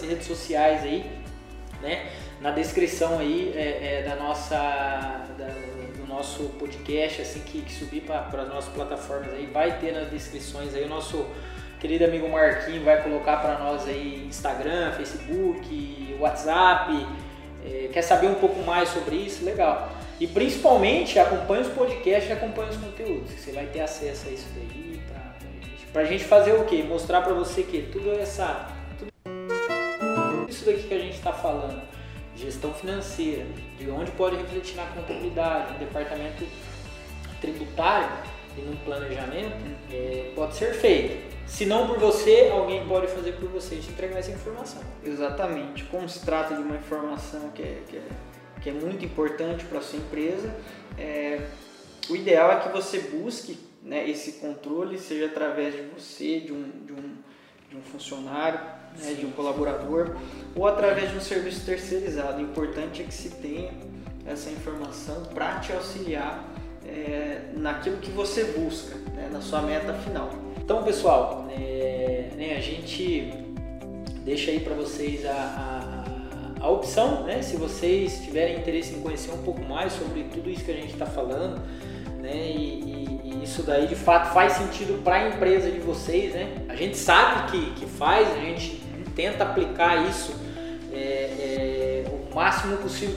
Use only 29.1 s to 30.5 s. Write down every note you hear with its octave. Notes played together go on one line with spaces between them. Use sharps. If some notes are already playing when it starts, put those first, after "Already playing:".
F#3
A#4
F4 E5
G#3 A3 D4 E6
C3 E4
D#3 F4